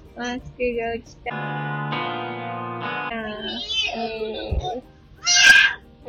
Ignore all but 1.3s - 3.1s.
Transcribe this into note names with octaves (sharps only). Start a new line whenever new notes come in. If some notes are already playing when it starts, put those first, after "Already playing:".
Already playing: D2 D3 G#3 B3 F4
A#2 F3 B3 D#4
D3 G#3 B3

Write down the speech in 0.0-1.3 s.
マスクが落ちた。